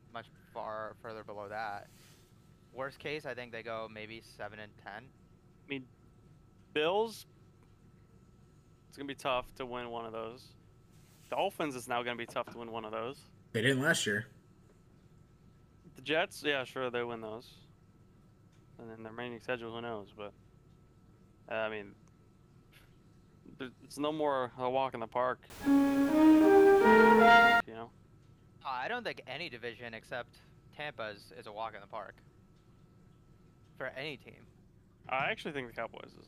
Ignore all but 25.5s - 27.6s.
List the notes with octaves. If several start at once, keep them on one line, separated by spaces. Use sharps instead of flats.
C#4
D#4
G4
A3 A#4
F5 A#5